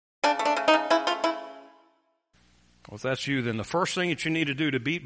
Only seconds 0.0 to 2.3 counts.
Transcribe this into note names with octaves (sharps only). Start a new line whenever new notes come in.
C#3 D4
A3
D4
C#3
D#4
C#3
C#3 E4
A3 F4
C#3 E4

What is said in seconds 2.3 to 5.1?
Well, if that's you, then the first thing that you need to do to beat